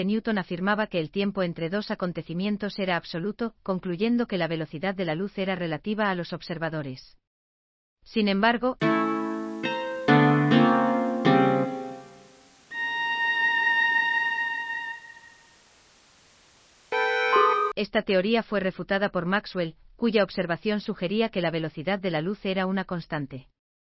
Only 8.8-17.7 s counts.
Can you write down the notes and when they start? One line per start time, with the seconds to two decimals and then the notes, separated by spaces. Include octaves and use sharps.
8.81 A3 C#4 E4
9.63 C5 A#5
10.08 D3 A3 B3 D4
10.51 A#3 C4 C#4 F4
11.25 C#3 G3 C4
12.75 A#5 A#6
16.92 A4 B4 G5
17.33 G#4 C6 D#6